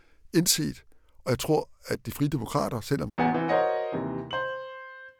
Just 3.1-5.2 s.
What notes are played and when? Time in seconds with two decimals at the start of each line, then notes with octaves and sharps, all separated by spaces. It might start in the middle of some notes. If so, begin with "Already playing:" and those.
3.18 A1 E2 B3 F#4 F#5 G#5
3.33 E3 C4
3.48 F#4 A#4 C5 C#5 D#5 F#5
3.92 D#2 C3 E3
4.31 C5 F#7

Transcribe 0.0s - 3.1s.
indset. Og jeg tror, at de frie demokrater, selvom